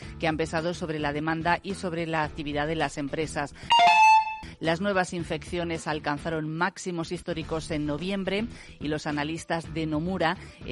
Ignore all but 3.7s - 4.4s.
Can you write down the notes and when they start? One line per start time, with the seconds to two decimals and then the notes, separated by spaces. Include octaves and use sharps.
3.72 A#5
3.79 F5
3.87 A5